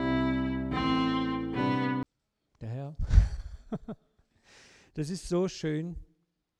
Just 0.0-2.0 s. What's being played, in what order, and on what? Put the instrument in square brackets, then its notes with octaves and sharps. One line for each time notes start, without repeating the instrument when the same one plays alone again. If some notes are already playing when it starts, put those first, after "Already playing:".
Already playing: [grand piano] C2 C3 G3 [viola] E4
[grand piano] A1 A2 E3 [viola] C4
[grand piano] C3 G3 D4 [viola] B3